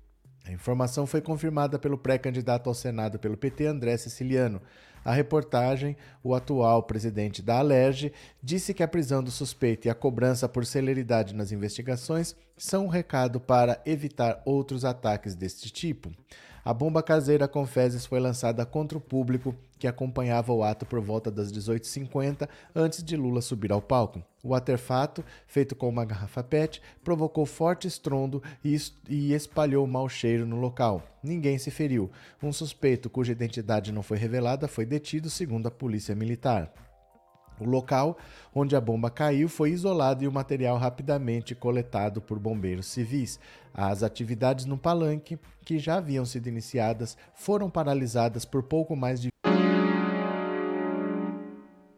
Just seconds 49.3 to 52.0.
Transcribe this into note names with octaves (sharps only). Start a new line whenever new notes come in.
F#3 G#3 C#4 D4 F4 G#4